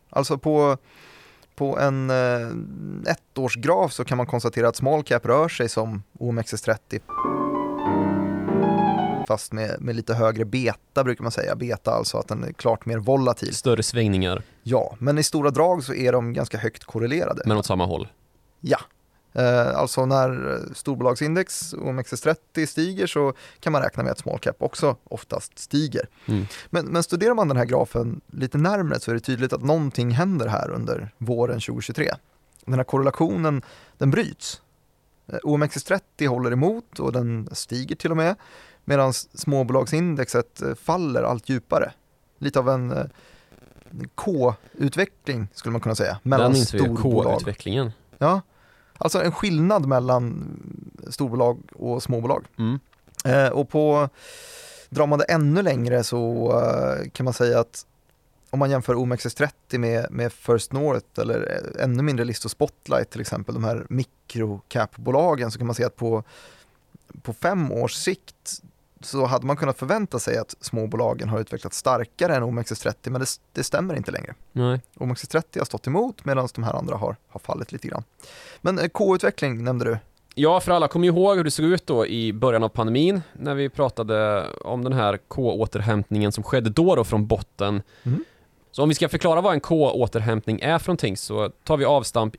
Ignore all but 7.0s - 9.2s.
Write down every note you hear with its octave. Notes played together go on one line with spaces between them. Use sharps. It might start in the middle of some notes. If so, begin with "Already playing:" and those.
D6
C6
C#3 F#3 B3 D4 C#6
C6
B5
A5
G2 E3 G3 A#3 D#4 A#5
A2 E3 G3 A#3
G#5
G#5
G5
F#5
C#3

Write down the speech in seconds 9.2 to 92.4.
fast med, med lite högre beta brukar man säga. Beta alltså att den är klart mer volatil. Större svängningar Ja, men i stora drag så är de ganska högt korrelerade. men åt samma håll. Ja, eh, alltså när storbolagsindex OMXS30 stiger så kan man räkna med att small cap också oftast stiger. Mm. Men, men studerar man den här grafen lite närmre så är det tydligt att någonting händer här under våren 2023. Den här korrelationen, den bryts. Eh, OMXS30 håller emot och den stiger till och med medan småbolagsindexet eh, faller allt djupare. Lite av en eh, K-utveckling skulle man kunna säga mellan Den storbolag. K-utvecklingen. Ja, alltså en skillnad mellan storbolag och småbolag. Mm. Eh, och på, drar man det ännu längre så eh, kan man säga att om man jämför OMXS30 med, med First North eller eh, ännu mindre listor Spotlight till exempel, de här microcap-bolagen så kan man se att på, på fem års sikt så hade man kunnat förvänta sig att småbolagen har utvecklats starkare än OMXS30 men det, det stämmer inte längre. Nej. OMXS30 har stått emot medan de här andra har, har fallit lite grann. Men eh, K-utveckling nämnde du. Ja, för alla kommer ju ihåg hur det såg ut då i början av pandemin när vi pratade om den här K-återhämtningen som skedde då, då från botten. Mm. Så om vi ska förklara vad en K-återhämtning är för någonting så tar vi avstamp